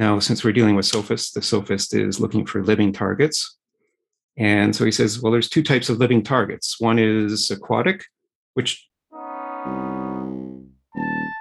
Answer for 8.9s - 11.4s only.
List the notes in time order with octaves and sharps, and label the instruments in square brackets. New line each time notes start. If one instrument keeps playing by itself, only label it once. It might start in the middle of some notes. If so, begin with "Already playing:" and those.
[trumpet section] B3 C#4 D#4
[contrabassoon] C2
[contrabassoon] D#1 [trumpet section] A5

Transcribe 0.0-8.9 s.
Now, since we're dealing with sophists, the sophist is looking for living targets. And so he says, well, there's two types of living targets. One is aquatic, which